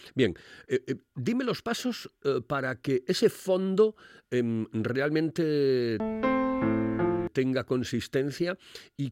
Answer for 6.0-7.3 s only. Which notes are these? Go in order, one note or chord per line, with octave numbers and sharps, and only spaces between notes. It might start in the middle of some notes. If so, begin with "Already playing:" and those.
Already playing: A3
C4
A2
F3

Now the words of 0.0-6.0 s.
Bien, eh, eh, dime los pasos eh, para que ese fondo em, realmente